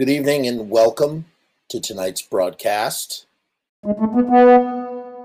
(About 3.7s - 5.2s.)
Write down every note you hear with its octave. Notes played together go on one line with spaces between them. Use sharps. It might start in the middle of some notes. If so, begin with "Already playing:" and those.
G#3
A3
B3
B3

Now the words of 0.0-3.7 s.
Good evening and welcome to tonight's broadcast.